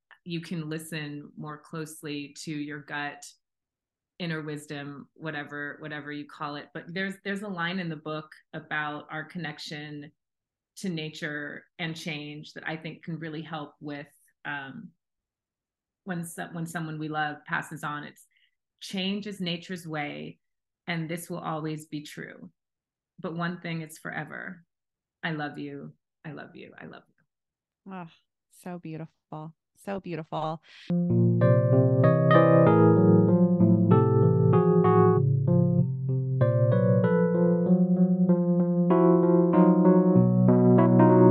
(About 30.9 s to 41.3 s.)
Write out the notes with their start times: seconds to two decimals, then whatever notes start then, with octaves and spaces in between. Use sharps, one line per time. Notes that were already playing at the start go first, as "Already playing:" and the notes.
Already playing: F3
31.10 A#2
31.41 C3 C5 D5
31.72 C3
32.03 E3 C#5 D#5
32.31 D#5
32.34 E3 C5 D5
32.66 A2 G#4 A#4
32.97 F#3
33.28 F3
33.60 A2
33.91 C3 G4 A4
34.22 E3
34.53 F3 F#4 G#4
34.84 A2 F#4 G#4
35.16 C#3
35.48 F3
35.78 C3
36.09 C3
36.41 A#2 C5 D5
36.72 F#3 B4 C#5
37.04 F3 A4 B4
37.35 F3
37.66 F#3
37.97 F#3
38.29 F3
38.60 F3
38.90 F3 E4 F#4
39.23 F3
39.53 F#3 D#4 F4
39.85 F#3
40.16 B2
40.48 B2
40.78 F#3 E4 F#4
40.99 D#4 F4
41.09 F#3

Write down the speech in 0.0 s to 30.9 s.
you can listen more closely to your gut inner wisdom whatever whatever you call it but there's there's a line in the book about our connection to nature and change that I think can really help with um, when so, when someone we love passes on. It's change is nature's way, and this will always be true. But one thing is forever. I love you. I love you. I love you. Oh, so beautiful. So beautiful.